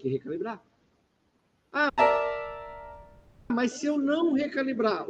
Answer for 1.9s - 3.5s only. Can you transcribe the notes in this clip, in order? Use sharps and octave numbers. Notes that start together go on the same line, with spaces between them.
A#4 D5 E5 A5 A#5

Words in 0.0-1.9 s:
que recalibrar. Ah,